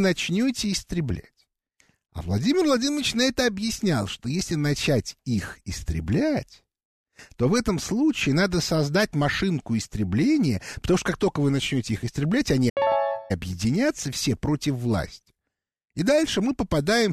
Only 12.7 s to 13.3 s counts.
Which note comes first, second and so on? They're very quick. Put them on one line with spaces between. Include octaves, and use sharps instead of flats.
C#5 A5 E5 G#5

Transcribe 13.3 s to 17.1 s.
объединятся все против власти. И дальше мы попадаем